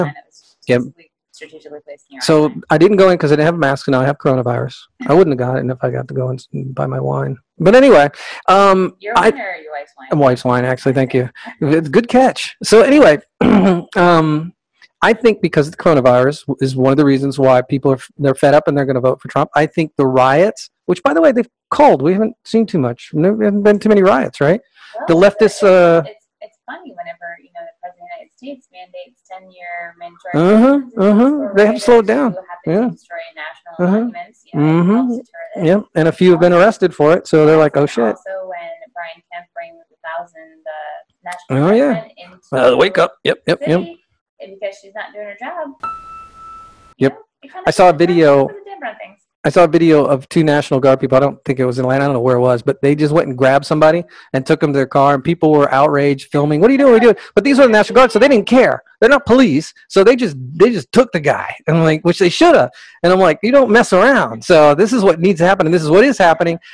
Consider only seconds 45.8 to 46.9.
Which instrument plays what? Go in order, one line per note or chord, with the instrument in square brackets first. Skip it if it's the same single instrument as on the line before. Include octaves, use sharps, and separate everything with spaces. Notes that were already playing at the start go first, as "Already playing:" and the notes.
[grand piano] E6